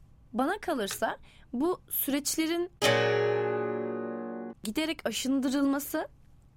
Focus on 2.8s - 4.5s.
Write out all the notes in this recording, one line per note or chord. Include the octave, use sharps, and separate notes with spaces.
A#2 F#3 D4 G#4